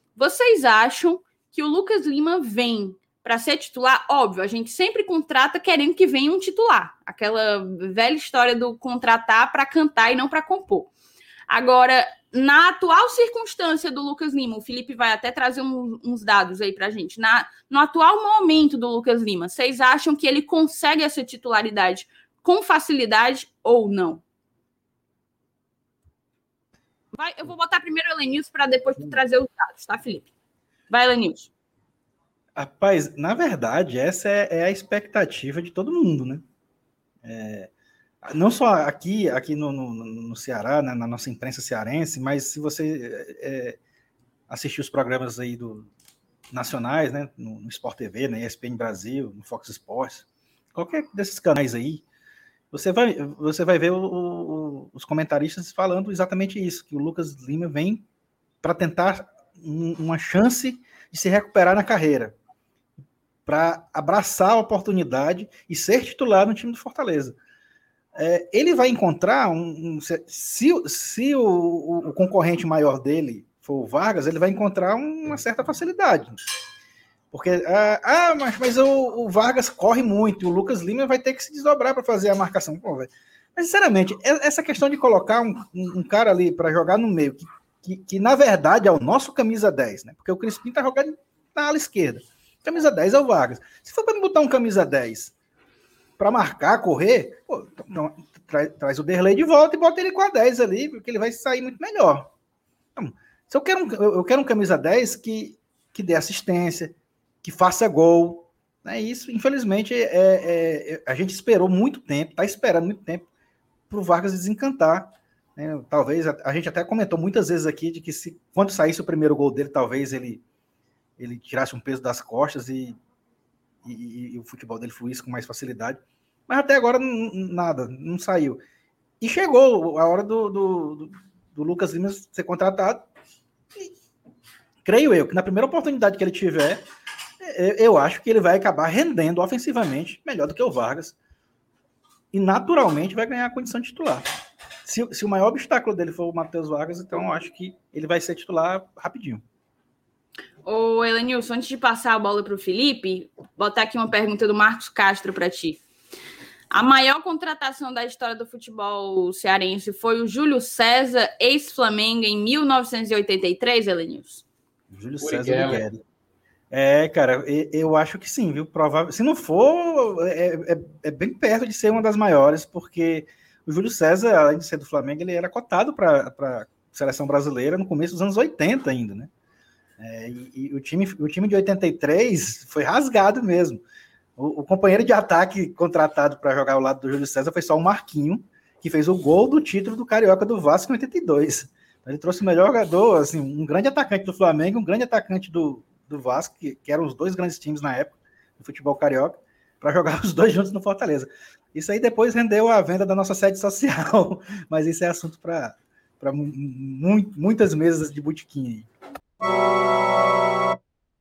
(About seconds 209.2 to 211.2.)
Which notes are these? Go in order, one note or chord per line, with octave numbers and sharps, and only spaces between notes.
B2 F#3 G3 E5 C#6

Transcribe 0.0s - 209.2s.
Vocês acham que o Lucas Lima vem para ser titular, óbvio, a gente sempre contrata querendo que venha um titular. Aquela velha história do contratar para cantar e não para compor. Agora, na atual circunstância do Lucas Lima, o Felipe vai até trazer um, uns dados aí para a gente. Na, no atual momento do Lucas Lima, vocês acham que ele consegue essa titularidade com facilidade ou não? Vai, eu vou botar primeiro o Elenilson para depois trazer os dados, tá, Felipe? Vai, Elenilson. Rapaz, na verdade, essa é, é, a expectativa de todo mundo, né? É, não só aqui, aqui no, no, no Ceará, né, na nossa imprensa cearense, mas se você é, assistir os programas aí do nacionais, né, no, no Sport TV, na ESPN Brasil, no Fox Sports, qualquer desses canais aí, você vai, você vai ver o, o, os comentaristas falando exatamente isso, que o Lucas Lima vem para tentar um, uma chance de se recuperar na carreira para abraçar a oportunidade e ser titular no time do Fortaleza. É, ele vai encontrar um, um se, se o, o, concorrente maior dele for o Vargas, ele vai encontrar uma certa facilidade. Porque, ah, ah mas, mas o, o, Vargas corre muito, o Lucas Lima vai ter que se desdobrar para fazer a marcação. Pô, mas, sinceramente, essa questão de colocar um, um cara ali para jogar no meio, que, que, que, na verdade é o nosso camisa 10, né? Porque o Crispim tá jogando na ala esquerda. Camisa 10 é o Vargas. Se for para botar um camisa 10 para marcar, correr, pô, traz, traz, o Derlei de volta e bota ele com a 10 ali, porque ele vai sair muito melhor. Então, se eu quero um, eu quero um camisa 10 que, que dê assistência, que faça gol. Né? Isso, infelizmente, é, é, é a gente esperou muito tempo, está esperando muito tempo para o Vargas desencantar. Né? Talvez a, a, gente até comentou muitas vezes aqui de que se quando saísse o primeiro gol dele, talvez ele ele tirasse um peso das costas e, e, e o futebol dele fluísse com mais facilidade. Mas até agora nada, não saiu. E chegou a hora do, do, do, do Lucas Lima ser contratado. E, creio eu que na primeira oportunidade que ele tiver, eu acho que ele vai acabar rendendo ofensivamente melhor do que o Vargas. E naturalmente vai ganhar a condição de titular. Se, se o maior obstáculo dele for o Matheus Vargas, então eu acho que ele vai ser titular rapidinho. Ô, Elenilson, antes de passar a bola para o Felipe, botar aqui uma pergunta do Marcos Castro para ti. A maior contratação da história do futebol cearense foi o Júlio César, ex-Flamengo, em 1983, Elenilson? Júlio César Guerra. É, cara, eu acho que sim, viu? Provável. Se não for, é, é, é, bem perto de ser uma das maiores, porque o Júlio César, além de ser do Flamengo, ele era cotado para a seleção brasileira no começo dos anos 80 ainda, né? É, e, e, o, time, o time de 83 foi rasgado mesmo. O, o companheiro de ataque contratado para jogar ao lado do Júlio César foi só o Marquinho, que fez o gol do título do Carioca do Vasco em 82. Então, ele trouxe o melhor jogador, assim, um grande atacante do Flamengo, um grande atacante do, do Vasco, que, que eram os dois grandes times na época do futebol carioca, para jogar os dois juntos no Fortaleza. Isso aí depois rendeu a venda da nossa sede social, mas isso é assunto para muitas mesas de botequim